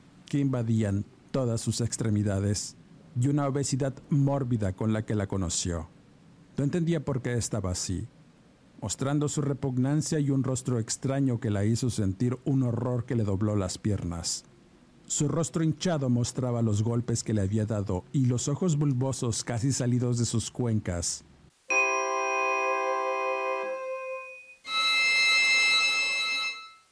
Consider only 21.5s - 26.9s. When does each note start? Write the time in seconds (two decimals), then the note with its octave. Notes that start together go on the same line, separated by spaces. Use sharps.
21.70 E4 G4 C5 C6 D#7
24.70 E6 C7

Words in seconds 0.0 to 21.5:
que invadían todas sus extremidades y una obesidad mórbida con la que la conoció. No entendía por qué estaba así, mostrando su repugnancia y un rostro extraño que la hizo sentir un horror que le dobló las piernas. Su rostro hinchado mostraba los golpes que le había dado y los ojos bulbosos casi salidos de sus cuencas.